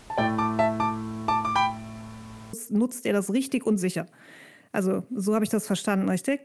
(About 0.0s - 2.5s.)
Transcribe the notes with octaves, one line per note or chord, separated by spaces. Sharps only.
A5
A2 A3 D5 G5
A5 D6
E5 A5
A5 D6
A5 D6
D6
G5 B5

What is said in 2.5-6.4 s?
nutzt ihr das richtig und unsicher. Also so habe ich das verstanden, richtig?